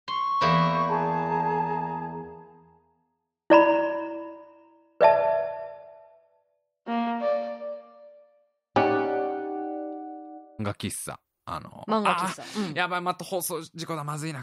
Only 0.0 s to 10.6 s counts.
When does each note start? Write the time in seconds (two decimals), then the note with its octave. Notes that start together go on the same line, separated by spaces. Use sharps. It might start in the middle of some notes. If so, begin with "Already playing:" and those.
0.08 C6 C#6
0.41 E2 A#3 E4
0.88 G#4 A5 A#5
3.50 E4 D5 A#5 B5
5.01 B4 D5 E5 A5
6.87 A#3
7.22 D5
8.76 C#4 D#4 G4 D5 F#5